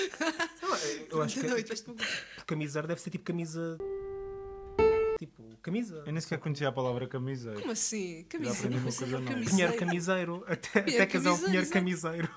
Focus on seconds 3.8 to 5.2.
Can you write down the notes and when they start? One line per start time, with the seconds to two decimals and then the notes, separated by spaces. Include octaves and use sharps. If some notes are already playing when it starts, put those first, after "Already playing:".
Already playing: G4
4.79 A4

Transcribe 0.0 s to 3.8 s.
Eu acho que Noite, vais-te magoar. camiseiro deve ser tipo camisa.